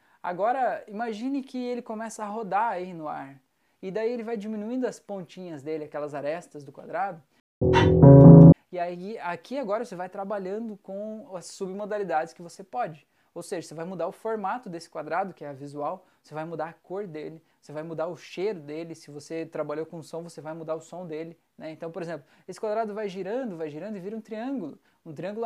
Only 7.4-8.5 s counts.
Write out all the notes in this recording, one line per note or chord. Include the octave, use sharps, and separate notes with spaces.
E1
E1
C#3
E2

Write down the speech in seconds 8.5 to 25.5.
E aí aqui agora você vai trabalhando com as submodalidades que você pode. Ou seja, você vai mudar o formato desse quadrado, que é a visual, você vai mudar a cor dele, você vai mudar o cheiro dele. Se você trabalhou com som, você vai mudar o som dele. Né? Então, por exemplo, esse quadrado vai girando, vai girando e vira um triângulo, um triângulo